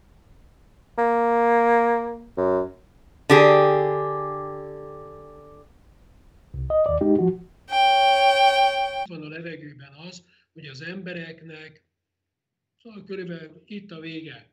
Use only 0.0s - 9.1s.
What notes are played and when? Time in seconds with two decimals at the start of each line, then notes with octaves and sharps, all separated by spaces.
0.98 A#3
2.37 F#2
3.30 D3 G4 G#4
6.54 C2
6.70 D#5
6.86 D#2 D5
7.01 G#3 D#4 G4
7.19 F3 F#4
7.71 C#5 G5